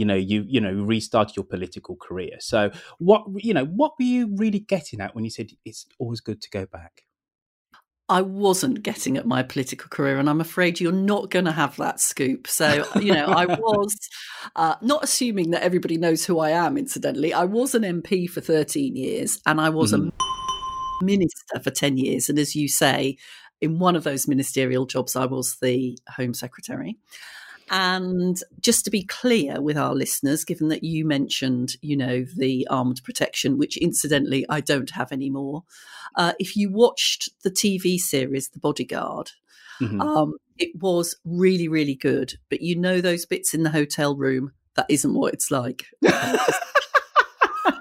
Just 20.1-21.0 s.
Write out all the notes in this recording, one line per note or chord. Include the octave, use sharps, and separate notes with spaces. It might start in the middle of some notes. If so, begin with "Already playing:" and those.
C6
C6